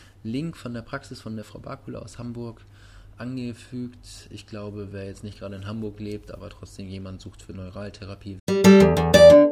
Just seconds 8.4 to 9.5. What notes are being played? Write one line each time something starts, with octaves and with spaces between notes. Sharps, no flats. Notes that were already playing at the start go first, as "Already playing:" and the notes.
G3
G3 A4
E2
E2
E2 D5
D3